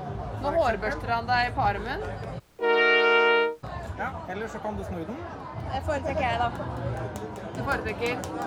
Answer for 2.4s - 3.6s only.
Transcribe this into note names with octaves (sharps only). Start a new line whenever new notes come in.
A3 D#4 F#4 A#4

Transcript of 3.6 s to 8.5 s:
Ja, eller så kan du snu den. Jeg foretrekker jeg, da. Du foretrekker